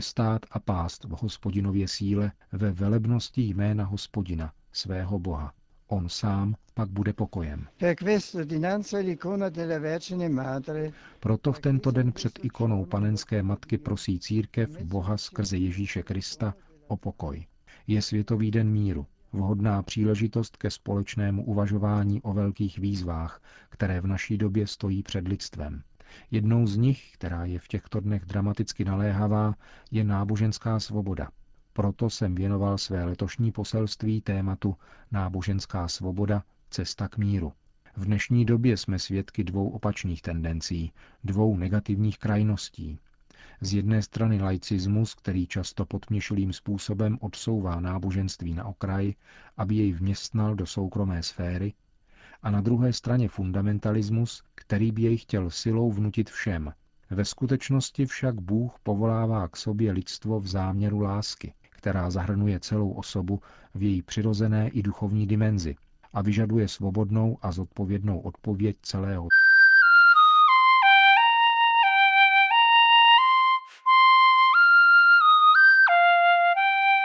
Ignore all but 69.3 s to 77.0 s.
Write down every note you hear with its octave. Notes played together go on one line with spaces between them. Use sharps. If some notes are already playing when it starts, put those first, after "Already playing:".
Already playing: G6
F6
D#6
C6
G5
A#5
G5
A#5
C6
C6
F6
D#6
G6
F5
G5